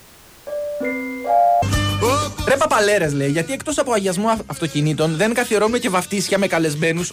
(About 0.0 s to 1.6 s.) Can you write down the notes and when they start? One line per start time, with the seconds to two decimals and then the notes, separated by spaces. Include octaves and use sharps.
0.47 D5
0.80 C4 B4 C7
1.25 D5 F5 G#5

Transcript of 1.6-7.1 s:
Ρε παπαλέρε λέει, γιατί εκτός από αγιασμό αυ- αυτοκινήτων δεν καθιερώνουμε και βαφτίσια με καλεσμένους